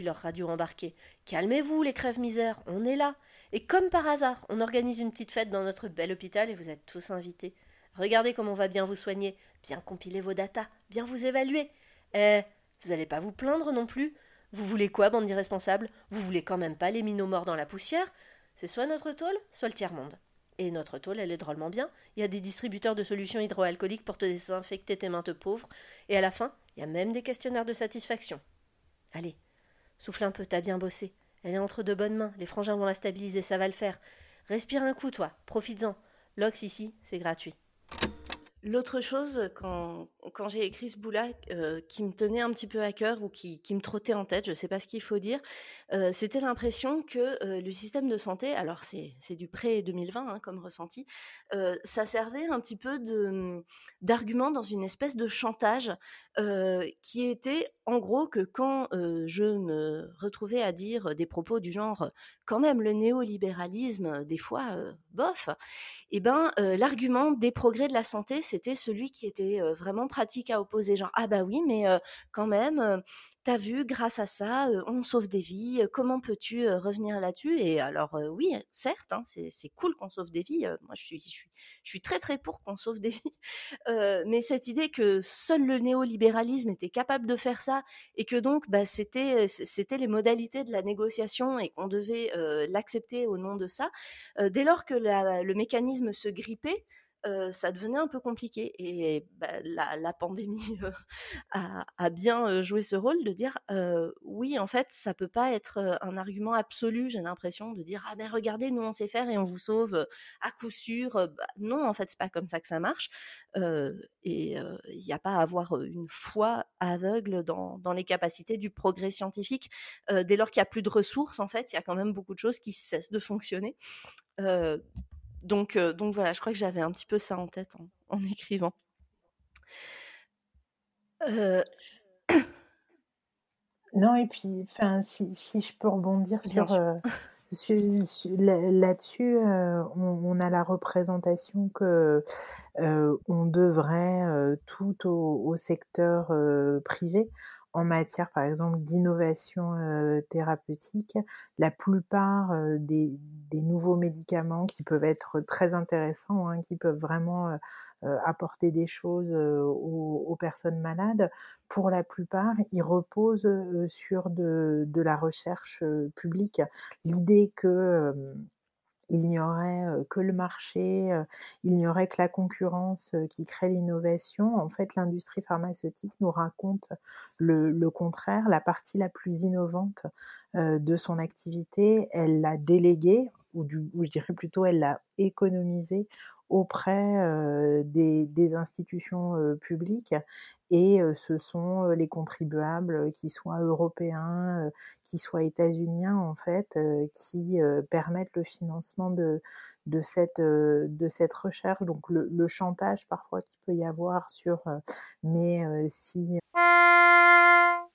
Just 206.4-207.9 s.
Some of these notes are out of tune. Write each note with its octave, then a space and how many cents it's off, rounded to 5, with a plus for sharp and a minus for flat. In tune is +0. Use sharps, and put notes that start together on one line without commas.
F4 -10